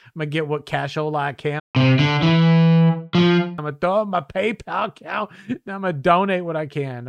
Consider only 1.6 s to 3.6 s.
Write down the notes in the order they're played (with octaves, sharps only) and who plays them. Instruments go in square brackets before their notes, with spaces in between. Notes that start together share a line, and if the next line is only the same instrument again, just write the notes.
[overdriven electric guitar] C3
D3
E3
F3